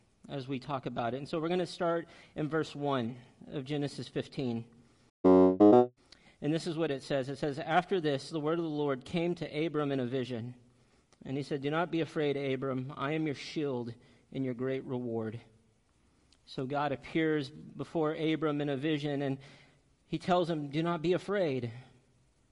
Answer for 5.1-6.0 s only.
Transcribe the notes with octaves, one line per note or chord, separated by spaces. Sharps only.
F#2
G#2
B2